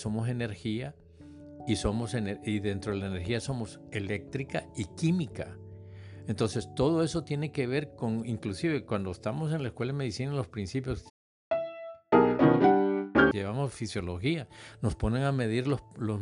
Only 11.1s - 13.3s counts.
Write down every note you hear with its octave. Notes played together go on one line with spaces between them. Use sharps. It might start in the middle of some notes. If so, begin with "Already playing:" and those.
E5
B1 B2 G4 G#4 A#4 A5
B2 D#3 F3 B3 C#4
G3 D4 G4 F#5
D2 C#4 G4 F6 G6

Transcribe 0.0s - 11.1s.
somos energía y, somos y dentro de la energía somos eléctrica y química. Entonces, todo eso tiene que ver con, inclusive cuando estamos en la escuela de medicina, los principios